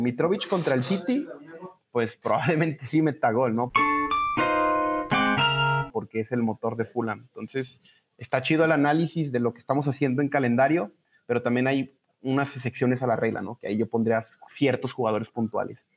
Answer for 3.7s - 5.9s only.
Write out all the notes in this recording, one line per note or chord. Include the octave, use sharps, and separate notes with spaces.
D4 A4 C#6
D6
D#4 F4 B4 C5 D#5
G#3 C4 F#5 G5 D6
C#3 A#4 E5 A#5 F6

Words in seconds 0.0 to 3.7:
Mitrovic contra el City pues probablemente sí meta gol, ¿no?